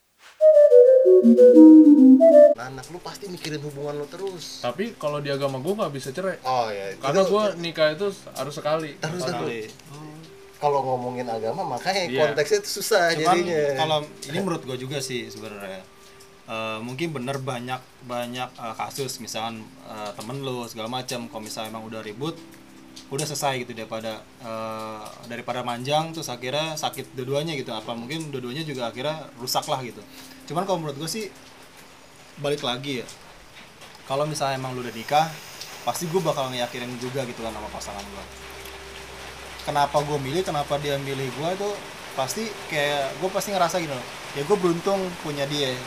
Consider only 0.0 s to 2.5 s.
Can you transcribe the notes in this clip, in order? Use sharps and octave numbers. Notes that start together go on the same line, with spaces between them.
D#5
D5
B4
C5
F#4
A#3
B4
D#4
D4
C4
E5
D5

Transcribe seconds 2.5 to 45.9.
anak, lo pasti mikirin hubungan lo terus. Tapi kalau di agama gua nggak bisa cerai. Oh ya, Karena gua nikah itu harus sekali. terus terus. Sekali. Kalau ngomongin agama, makanya Iya. konteksnya itu susah Cuman jadinya. kalau ini menurut gue juga sih sebenarnya Eh, mungkin bener banyak banyak eh, kasus misalkan eh, temen lu segala macam kalau misalnya emang udah ribut udah selesai gitu daripada eh, daripada manjang terus akhirnya sakit dua-duanya gitu. Apa mungkin dua-duanya juga akhirnya rusak lah gitu. Cuman kalau menurut gue sih balik lagi ya kalau misalnya emang lu udah nikah pasti gue bakal ngeyakinin juga gitu kan sama pasangan gue kenapa gue milih kenapa dia milih gue itu pasti kayak gue pasti ngerasa gitu ya gue beruntung punya dia